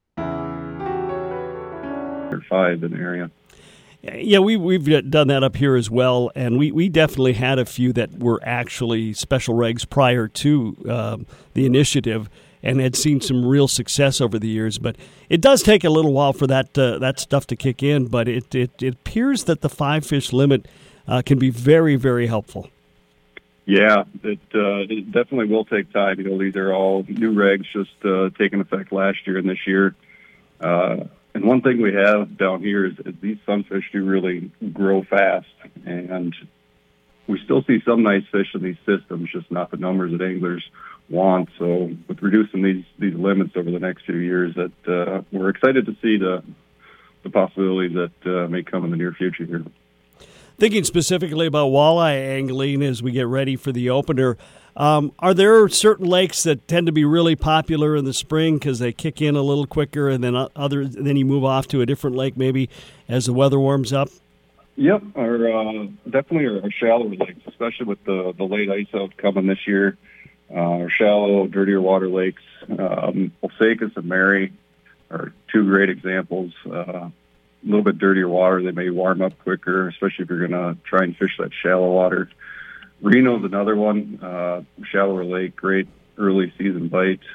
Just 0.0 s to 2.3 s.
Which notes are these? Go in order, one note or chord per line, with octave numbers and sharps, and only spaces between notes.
E2 C#3 E3 E4
G4
F#4
C#5
B4
A4
E4
C#4
D4
D4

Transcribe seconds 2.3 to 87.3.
or 5 in the area. Yeah, we we've done that up here as well, and we, we definitely had a few that were actually special regs prior to um, the initiative, and had seen some real success over the years. But it does take a little while for that uh, that stuff to kick in. But it it, it appears that the five fish limit uh, can be very very helpful. Yeah, it uh, it definitely will take time. You know, these are all new regs just uh, taking effect last year and this year. And one thing we have down here is, is these sunfish do really grow fast, and we still see some nice fish in these systems, just not the numbers that anglers want. So, with reducing these these limits over the next few years, that uh, we're excited to see the the possibilities that uh, may come in the near future here. Thinking specifically about walleye angling as we get ready for the opener, um, are there certain lakes that tend to be really popular in the spring because they kick in a little quicker, and then other then you move off to a different lake maybe as the weather warms up? Yep, our uh, definitely our, our shallower lakes, especially with the the late ice out coming this year. Uh, our shallow, dirtier water lakes, um, Osakis and Mary, are two great examples. Uh, a little bit dirtier water, they may warm up quicker, especially if you're going to try and fish that shallow water. Reno's another one, uh, shallower lake, great early season bite.